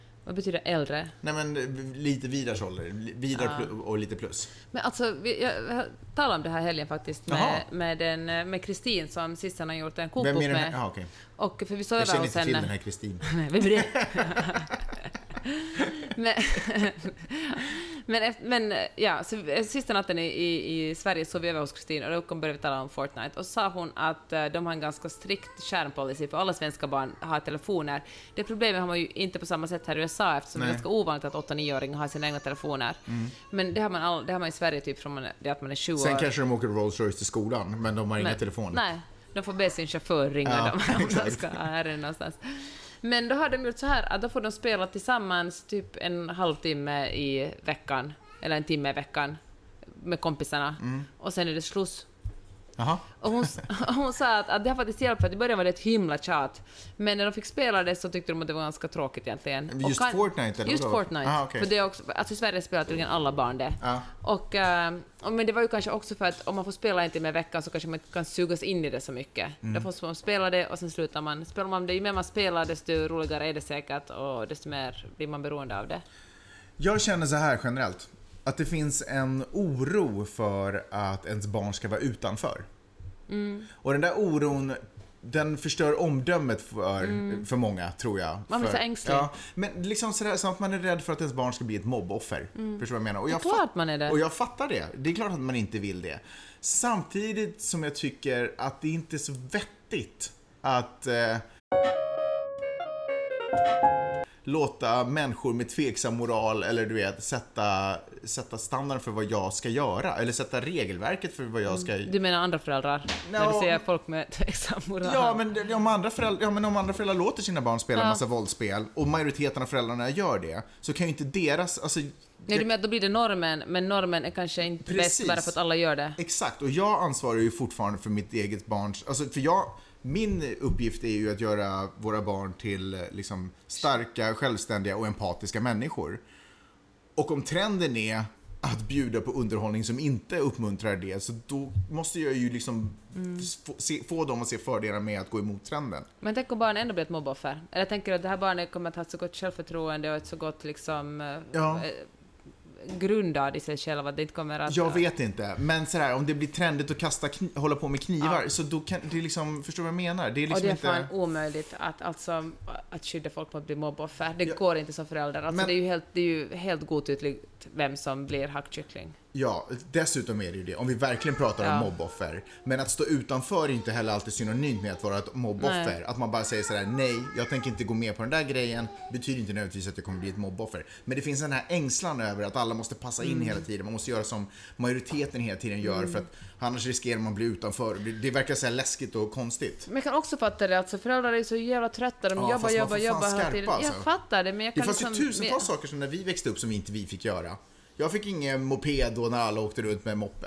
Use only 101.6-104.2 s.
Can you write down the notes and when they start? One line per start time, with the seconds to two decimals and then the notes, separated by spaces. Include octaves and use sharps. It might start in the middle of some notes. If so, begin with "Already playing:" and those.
101.72 C#5 F#5
101.95 D#5
102.17 D#5
102.62 C#5
102.80 F5
102.85 D#5
103.08 C#5
103.30 C5
103.40 A#4
103.48 C5 F5
103.83 G#5